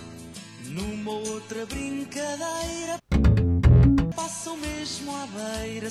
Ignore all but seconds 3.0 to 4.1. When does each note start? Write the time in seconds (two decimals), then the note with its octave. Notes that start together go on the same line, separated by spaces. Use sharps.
3.12 C#2 A3
3.24 E2 A2
3.37 F2
3.63 B1 E2
3.83 C#4
3.98 E3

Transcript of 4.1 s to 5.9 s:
passam mesmo à beira,